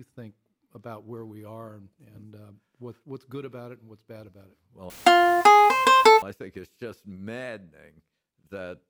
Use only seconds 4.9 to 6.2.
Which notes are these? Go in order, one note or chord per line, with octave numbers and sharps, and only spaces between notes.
F4
G#4
C5
C5
A4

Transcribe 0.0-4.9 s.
think about where we are and, and uh, what, what's good about it and what's bad about it? Well,